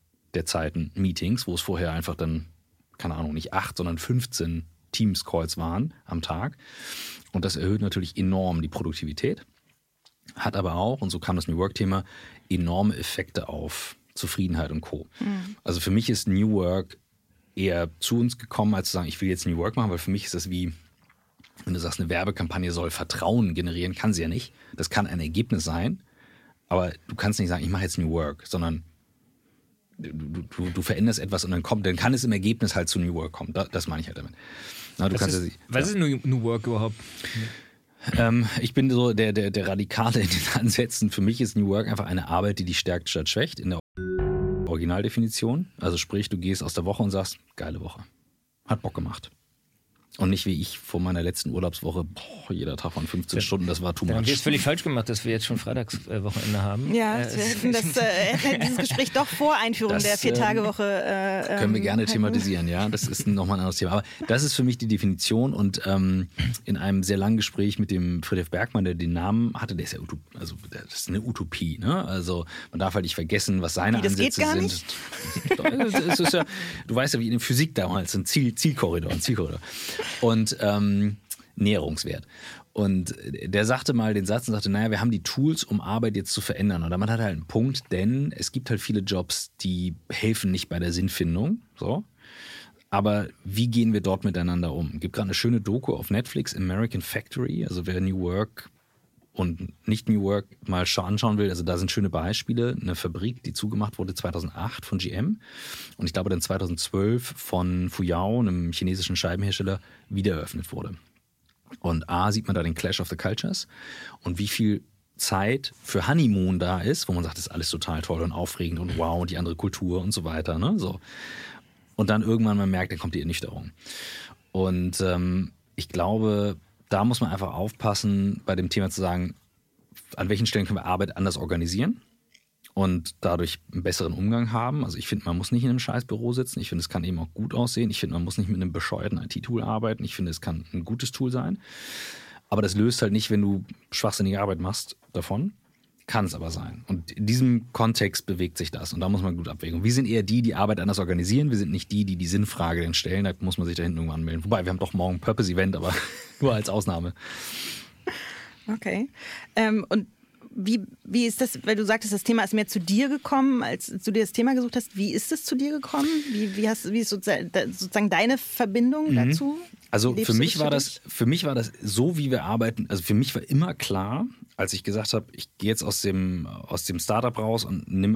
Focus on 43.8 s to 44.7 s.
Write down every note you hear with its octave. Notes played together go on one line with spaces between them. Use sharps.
F#2 F#4
G1
F#2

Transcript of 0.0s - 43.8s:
der Zeiten Meetings, wo es vorher einfach dann keine Ahnung, nicht acht, sondern 15 Teams-Calls waren am Tag. Und das erhöht natürlich enorm die Produktivität, hat aber auch, und so kam das New Work-Thema, enorme Effekte auf Zufriedenheit und Co. Mhm. Also für mich ist New Work eher zu uns gekommen, als zu sagen, ich will jetzt New Work machen, weil für mich ist das wie, wenn du sagst, eine Werbekampagne soll Vertrauen generieren, kann sie ja nicht. Das kann ein Ergebnis sein, aber du kannst nicht sagen, ich mache jetzt New Work, sondern du, du, du veränderst etwas und dann kommt, dann kann es im Ergebnis halt zu New Work kommen. Das, das meine ich halt damit. Na, was ist, ja, was ist New, New Work überhaupt? Ähm, ich bin so der, der, der Radikale in den Ansätzen. Für mich ist New Work einfach eine Arbeit, die dich stärkt statt schwächt in der